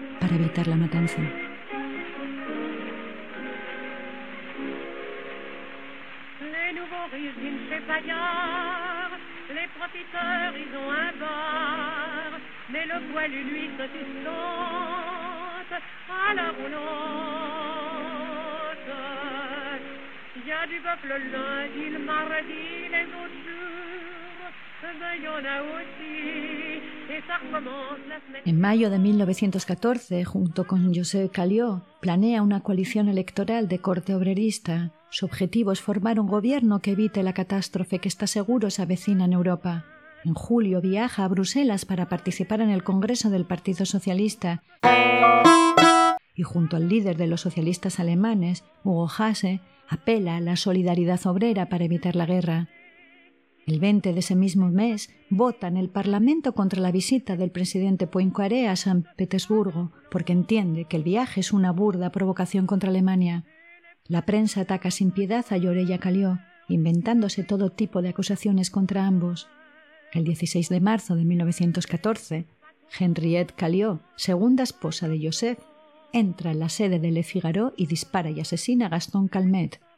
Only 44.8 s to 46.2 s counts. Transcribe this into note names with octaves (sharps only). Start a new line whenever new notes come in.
A#2 B3
F5 D6
E4 C6
E4 E5 F#5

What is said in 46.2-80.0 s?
y junto al líder de los socialistas alemanes, Hugo Hase, apela a la solidaridad obrera para evitar la guerra. El 20 de ese mismo mes vota en el Parlamento contra la visita del presidente Poincaré a San Petersburgo, porque entiende que el viaje es una burda provocación contra Alemania. La prensa ataca sin piedad a Lloré y a Calió, inventándose todo tipo de acusaciones contra ambos. El 16 de marzo de 1914, Henriette Calió, segunda esposa de Joseph, entra en la sede de Le Figaro y dispara y asesina a Gaston Calmet,